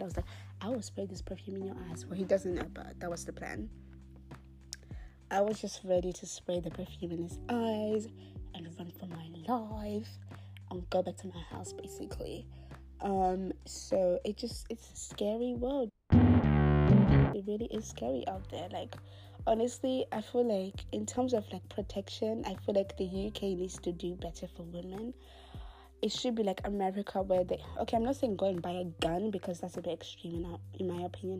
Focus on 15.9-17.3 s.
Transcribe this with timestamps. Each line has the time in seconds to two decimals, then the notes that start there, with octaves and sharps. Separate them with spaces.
16.12 E2 G2 A#3 B3
16.43 D2
16.89 C3 G3 A3
17.07 F1 C#2 G#2 C#3